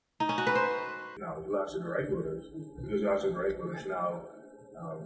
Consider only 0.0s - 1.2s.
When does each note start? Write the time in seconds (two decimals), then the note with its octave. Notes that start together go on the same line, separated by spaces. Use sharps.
0.20 D#4
0.29 C#4
0.38 F#4
0.47 B4
0.55 C5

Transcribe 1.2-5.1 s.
no, you ask with the right motives, because you ask with the right motives, now, um,